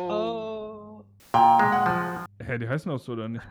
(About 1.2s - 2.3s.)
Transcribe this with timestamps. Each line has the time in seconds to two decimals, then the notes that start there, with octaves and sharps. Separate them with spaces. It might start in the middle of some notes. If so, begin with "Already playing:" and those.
1.34 A#2 G5
1.59 G#3
1.72 F#5
1.86 F3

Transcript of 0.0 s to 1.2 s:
Oh.